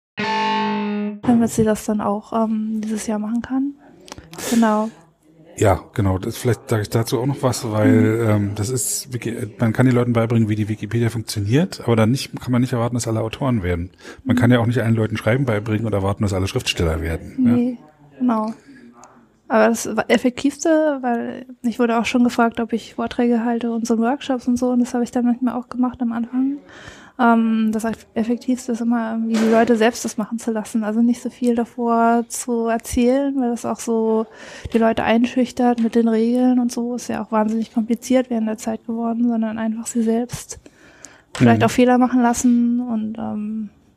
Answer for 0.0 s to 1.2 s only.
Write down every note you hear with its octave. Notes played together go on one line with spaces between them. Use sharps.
G#3 A5